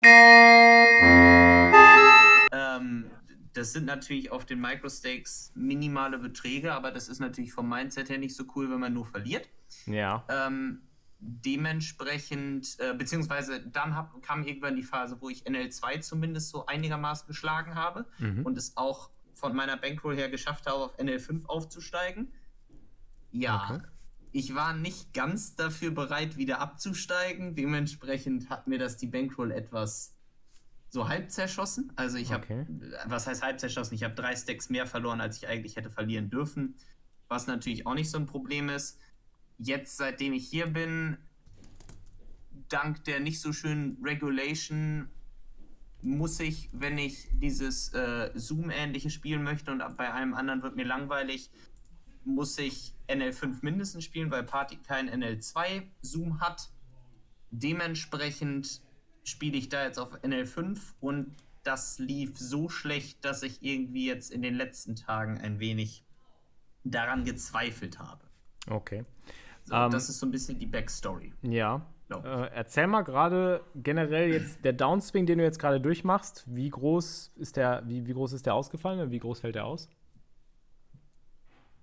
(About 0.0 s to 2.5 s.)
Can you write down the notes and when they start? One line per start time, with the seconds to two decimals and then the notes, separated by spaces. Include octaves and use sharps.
0.04 A#3 A#6 C7 D#7
1.00 F2
1.73 G#4 A5
1.97 E6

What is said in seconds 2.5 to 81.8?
Ähm, das sind natürlich auf den Microstakes minimale Beträge, aber das ist natürlich vom Mindset her nicht so cool, wenn man nur verliert. Ja. Ähm, dementsprechend, äh, beziehungsweise dann hab, kam irgendwann die Phase, wo ich NL2 zumindest so einigermaßen geschlagen habe mhm. und es auch von meiner Bankroll her geschafft habe, auf NL5 aufzusteigen. Ja, okay. ich war nicht ganz dafür bereit, wieder abzusteigen. Dementsprechend hat mir das die Bankroll etwas so halb zerschossen. Also ich habe, okay. was heißt halb zerschossen? Ich habe drei Stacks mehr verloren, als ich eigentlich hätte verlieren dürfen. Was natürlich auch nicht so ein Problem ist jetzt, seitdem ich hier bin, dank der nicht so schönen Regulation, muss ich, wenn ich dieses äh, Zoom-ähnliche spielen möchte und bei einem anderen wird mir langweilig, muss ich NL5 mindestens spielen, weil Party kein NL2 Zoom hat. Dementsprechend spiele ich da jetzt auf NL5 und das lief so schlecht, dass ich irgendwie jetzt in den letzten Tagen ein wenig daran gezweifelt habe. Okay. So, ähm, das ist so ein bisschen die Backstory. Ja. Äh, erzähl mal gerade generell jetzt der Downswing, den du jetzt gerade durchmachst. Wie groß ist der, wie, wie groß ist der ausgefallen und wie groß fällt der aus?